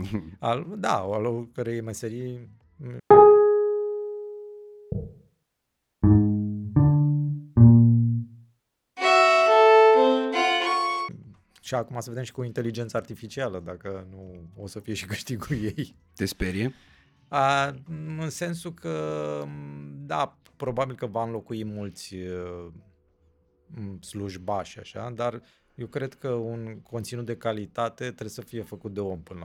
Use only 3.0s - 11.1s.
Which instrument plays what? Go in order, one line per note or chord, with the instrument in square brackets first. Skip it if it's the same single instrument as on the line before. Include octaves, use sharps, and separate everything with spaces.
[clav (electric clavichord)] G#4 G#5
[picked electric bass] G#2
D3
A#2
[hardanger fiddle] F#4 E5
A4
C4
F4 F#5
C#6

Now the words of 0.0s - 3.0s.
Al, da, al oricărei meserii